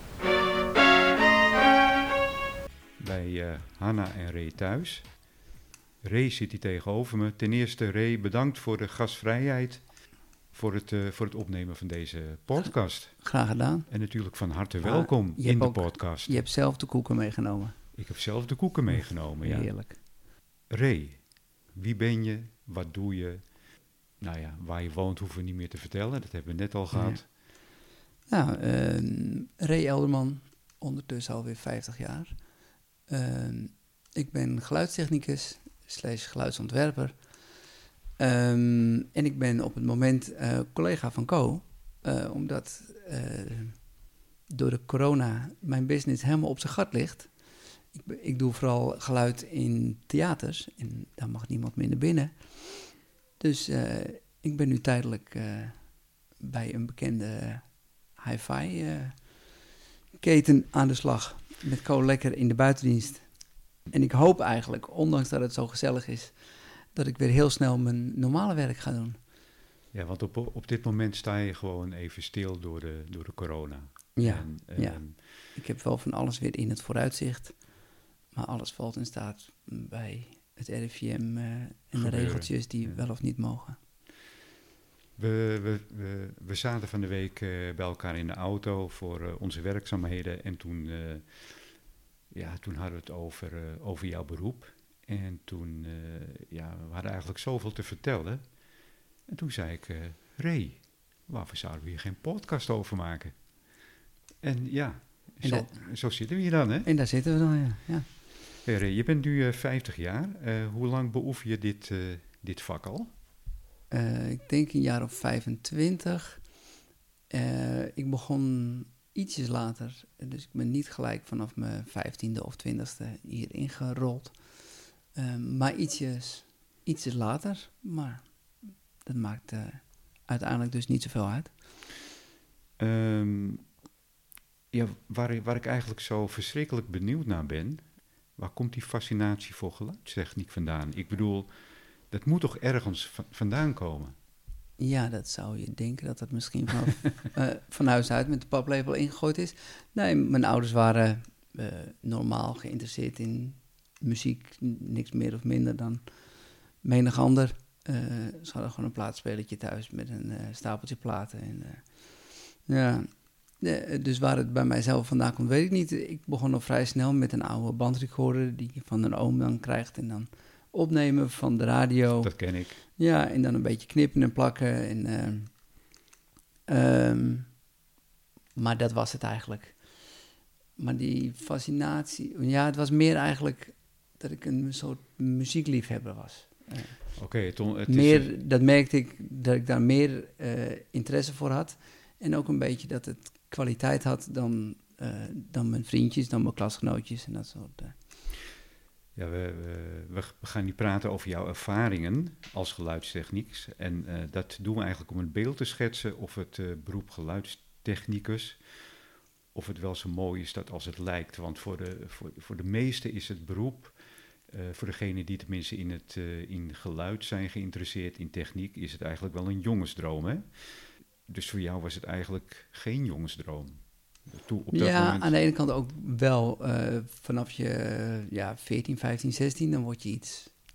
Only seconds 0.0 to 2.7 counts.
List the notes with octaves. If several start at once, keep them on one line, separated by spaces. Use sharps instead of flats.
F#3 A#3 D5
F#3 C#4 F#4 C#5 E5 F5
A3 D#5 A#5 C6
C#4 G5
C#5